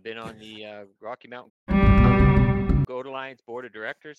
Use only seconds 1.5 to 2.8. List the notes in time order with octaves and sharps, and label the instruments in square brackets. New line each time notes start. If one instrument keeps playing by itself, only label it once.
[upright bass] E2 [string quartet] G3
[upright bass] G#2
G2
A#2
B2
C#3
B2
C#3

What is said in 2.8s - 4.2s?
Goat Alliance board of directors